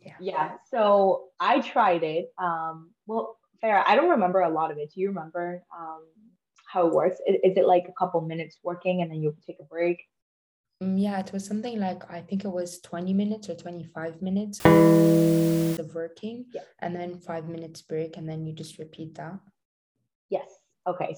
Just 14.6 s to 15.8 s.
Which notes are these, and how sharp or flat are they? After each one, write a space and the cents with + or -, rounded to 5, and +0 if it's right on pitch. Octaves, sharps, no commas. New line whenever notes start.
E3 +0 G#3 -40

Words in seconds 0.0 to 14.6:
Yeah. Yeah. So I tried it. Um, well, fair. I don't remember a lot of it. Do you remember um, how it works? Is, is, it like a couple minutes working and then you take a break? Mm, yeah, it was something like I think it was 20 minutes or 25 minutes